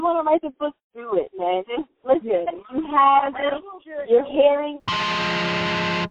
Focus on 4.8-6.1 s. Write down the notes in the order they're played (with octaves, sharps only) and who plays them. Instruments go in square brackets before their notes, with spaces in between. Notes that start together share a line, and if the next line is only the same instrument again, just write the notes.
[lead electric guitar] F3 G#3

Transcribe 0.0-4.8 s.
want to write the book, do it, man. Just listen. You have it. You're hearing